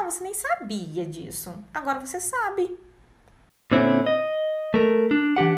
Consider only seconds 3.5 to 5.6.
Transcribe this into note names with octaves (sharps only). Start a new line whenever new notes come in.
A#2 D3 C4 C#4 E4
D#5
A3 A#4
D4
E3 D4 G4 F#5